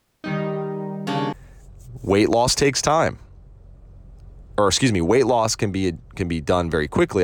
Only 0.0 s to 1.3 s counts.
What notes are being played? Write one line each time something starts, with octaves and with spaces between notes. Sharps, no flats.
D#3 G3 D#4
C#3 A#3 D4